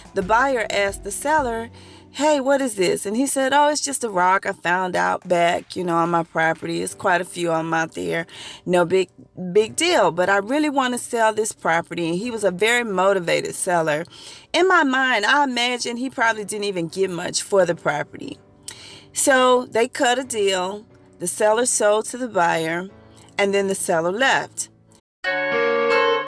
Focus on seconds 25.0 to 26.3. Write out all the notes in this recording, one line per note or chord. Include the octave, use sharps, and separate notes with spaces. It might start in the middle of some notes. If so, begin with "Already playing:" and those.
D3 F#4 C#5
A#3 A#4
C4 A4 F6 F#6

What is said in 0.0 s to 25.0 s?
the buyer asked the seller, Hey, what is this? And he said, Oh, it's just a rock I found out back, you know, on my property. It's quite a few of them out there. No big, big deal. But I really want to sell this property. And he was a very motivated seller. In my mind, I imagine he probably didn't even get much for the property. So they cut a deal. The seller sold to the buyer, and then the seller left.